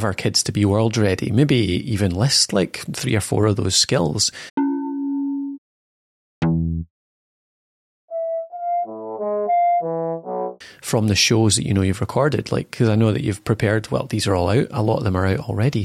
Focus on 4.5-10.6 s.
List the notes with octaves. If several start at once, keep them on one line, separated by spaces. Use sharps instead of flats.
C#4
E2
E5
F5
A2
G#3
F5
E3
B1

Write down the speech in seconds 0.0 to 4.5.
our kids to be world ready. Maybe even list like three or four of those skills